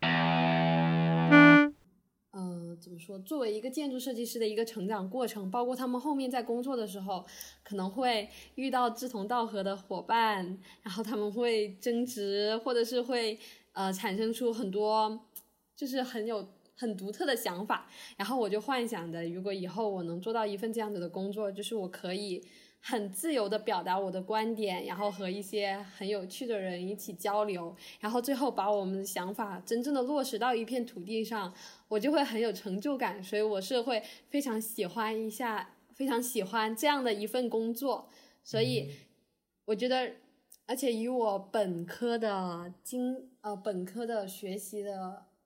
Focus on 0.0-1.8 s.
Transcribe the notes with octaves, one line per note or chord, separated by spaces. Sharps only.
E2
D4